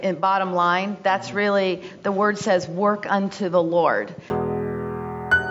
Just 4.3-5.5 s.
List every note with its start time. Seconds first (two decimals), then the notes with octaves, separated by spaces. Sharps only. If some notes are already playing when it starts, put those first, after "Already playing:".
Already playing: E2 B2 G#3
5.31 F#6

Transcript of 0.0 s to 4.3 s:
And bottom line, that's really, the word says, work unto the Lord.